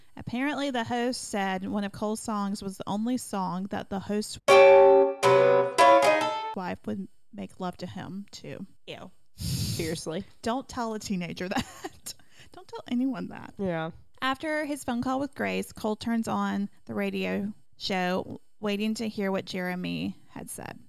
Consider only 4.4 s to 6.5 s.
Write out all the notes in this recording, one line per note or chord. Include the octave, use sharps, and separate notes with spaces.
C#4 G4 G5 A5
C3 F#3 B3 B4
E4 F4 C#5
D#4 F#4 G#4
A4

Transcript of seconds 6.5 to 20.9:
wife would make love to him to. Ew. Seriously. Don't tell a teenager that. Don't tell anyone that. Yeah. After his phone call with Grace, Cole turns on the radio show, waiting to hear what Jeremy had said.